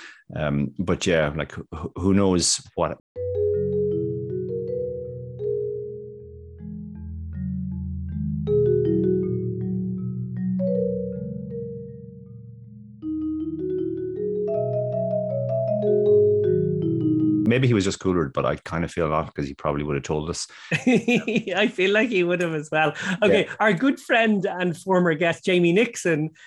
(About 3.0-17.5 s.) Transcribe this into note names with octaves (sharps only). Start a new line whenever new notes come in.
F#2 B4
G#4
C#3 F#3
G#4
B2 E4
F#3 F#4
A#4
E2 B4
B2 F#3
G#4
A#2 A#4
G#3
E2
C#3 E3 G#3
E2
C#3 F#3
E2
D#3 G#3
B2 G#4
F#4
F#3 E4
F#4
A#2
F#3
B2
F#3
C#5
B4
E2 A#4
C#3 E3 G#3
A#2 A#4
F#3
A#2
G#3
E2 D#4
D#4
D#3 F#3 E4
F#4
F#4
A#2 E4
F#4
F#3 G#4
G#4
E5
B2 D#5
D#5
F#3 E5
D#5
B2 C#5
E5
G#3 D#5
G#4
F#4
G#2 G#4
D#3 F#3 F#4
B2 E4
D#4
G#3 D#4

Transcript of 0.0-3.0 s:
Um, but yeah, like who knows what?